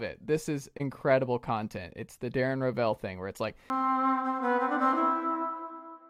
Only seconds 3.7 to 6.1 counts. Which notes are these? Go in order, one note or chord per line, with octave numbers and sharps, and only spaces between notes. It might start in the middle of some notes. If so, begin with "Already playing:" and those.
Already playing: C4
C4
B3
C4
D4
C4
E4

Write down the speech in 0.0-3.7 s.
it. This is incredible content. It's the Darren Rovell thing where it's like